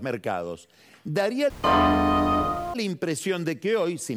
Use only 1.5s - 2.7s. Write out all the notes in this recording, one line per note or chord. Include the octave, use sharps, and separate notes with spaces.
E2 G3 D4 F4 A4 D#5 B5